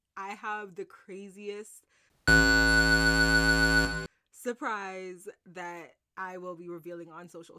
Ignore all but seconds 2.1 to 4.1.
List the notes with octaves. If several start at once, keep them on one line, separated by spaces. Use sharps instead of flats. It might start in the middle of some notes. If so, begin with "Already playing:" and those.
A1 F#6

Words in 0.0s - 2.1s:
I have the craziest